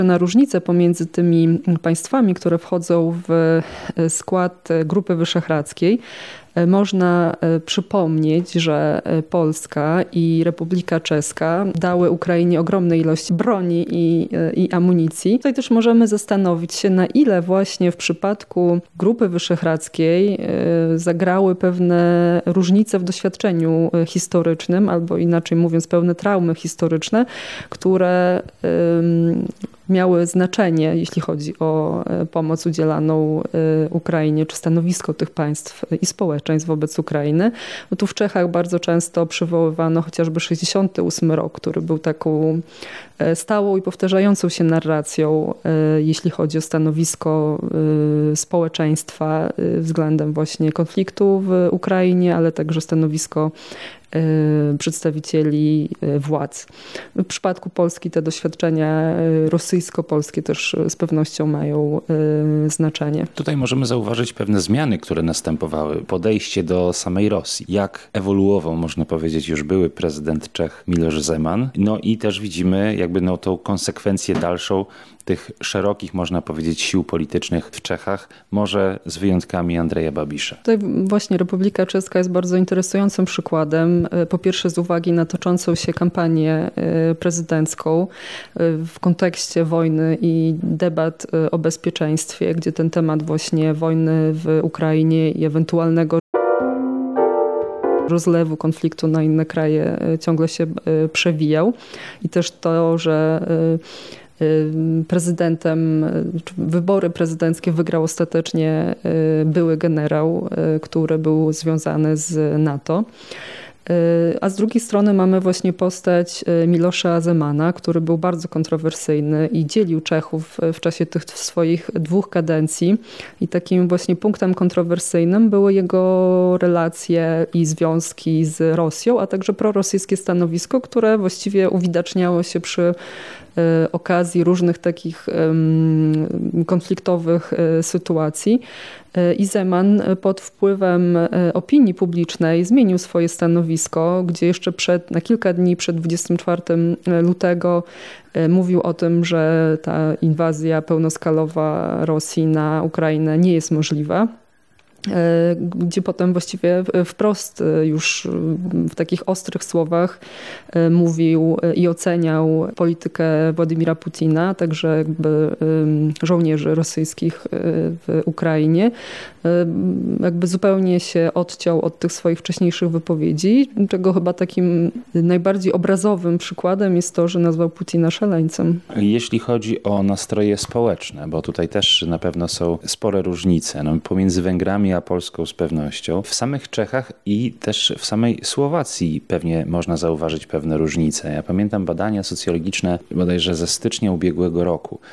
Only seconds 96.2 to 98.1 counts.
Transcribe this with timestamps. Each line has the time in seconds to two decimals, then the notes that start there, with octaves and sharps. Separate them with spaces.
96.34 F4 F#4 A#4 B4 D5 F5
96.60 C4
97.16 F4 G4 A4 A#4 D5 G5
97.83 C#4 F4 G4 A4 B4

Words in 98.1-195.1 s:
rozlewu konfliktu na inne kraje ciągle się przewijał. I też to, że prezydentem, wybory prezydenckie wygrał ostatecznie były generał, który był związany z NATO. A z drugiej strony mamy właśnie postać Milosza Zemana, który był bardzo kontrowersyjny i dzielił Czechów w czasie tych swoich dwóch kadencji. I takim właśnie punktem kontrowersyjnym były jego relacje i związki z Rosją, a także prorosyjskie stanowisko, które właściwie uwidaczniało się przy okazji różnych takich konfliktowych e, sytuacji. I Zeman pod wpływem opinii publicznej zmienił swoje stanowisko, gdzie jeszcze przed, na kilka dni przed 24 lutego mówił o tym, że ta inwazja pełnoskalowa Rosji na Ukrainę nie jest możliwa. E, gdzie potem właściwie wprost e, już w takich ostrych słowach e, mówił i oceniał politykę Władimira Putina, także jakby żołnierzy rosyjskich w Ukrainie. Jakby zupełnie się odciął od tych swoich wcześniejszych wypowiedzi, czego chyba takim najbardziej obrazowym przykładem jest to, że nazwał Putina szaleńcem. Jeśli chodzi o nastroje społeczne, bo tutaj też na pewno są spore różnice no, pomiędzy Węgrami a Polską z pewnością. W samych Czechach i też w samej Słowacji pewnie można zauważyć pewne różnice. Ja pamiętam badania socjologiczne bodajże ze stycznia ubiegłego roku,